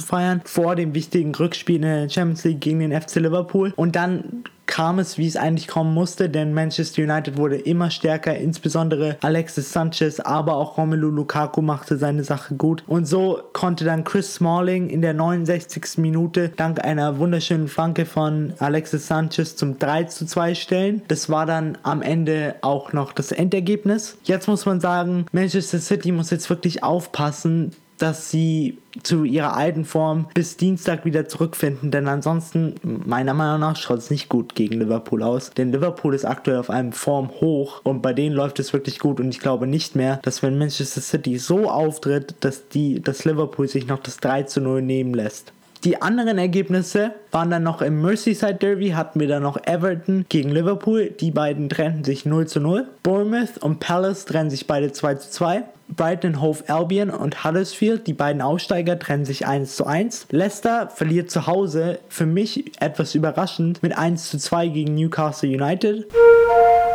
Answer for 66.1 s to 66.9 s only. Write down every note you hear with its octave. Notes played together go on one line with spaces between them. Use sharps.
A#4
F5